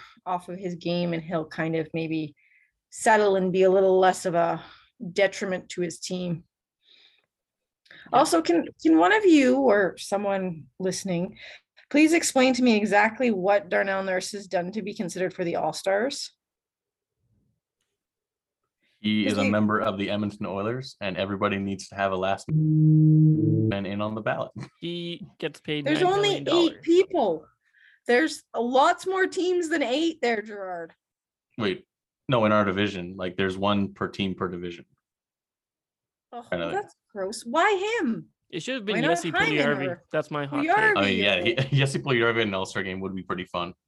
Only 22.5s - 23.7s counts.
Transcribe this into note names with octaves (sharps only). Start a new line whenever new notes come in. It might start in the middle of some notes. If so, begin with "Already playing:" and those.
Already playing: D#3
A2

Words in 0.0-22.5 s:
off of his game and he'll kind of maybe settle and be a little less of a detriment to his team. Also, can can one of you or someone listening please explain to me exactly what Darnell Nurse has done to be considered for the All Stars? He is a member of the Edmonton Oilers, and everybody needs to have a last